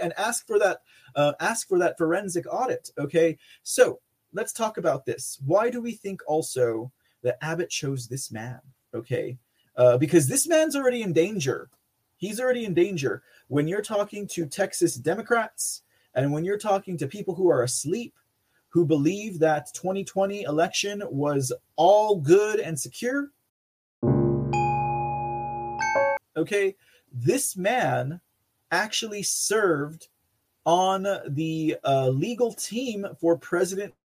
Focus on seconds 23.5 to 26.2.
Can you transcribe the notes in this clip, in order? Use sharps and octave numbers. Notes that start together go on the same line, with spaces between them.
C#2 A#2
G#5 D#7
A5 G6 C#7
C#5